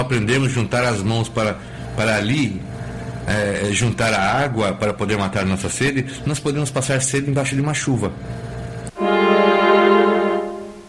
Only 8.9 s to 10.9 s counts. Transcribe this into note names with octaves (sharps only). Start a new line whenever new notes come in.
G3 G#3 F4 A4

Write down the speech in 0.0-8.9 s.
aprendermos juntar as mãos para, para ali é, juntar a água para poder matar nossa sede, nós podemos passar sede embaixo de uma chuva.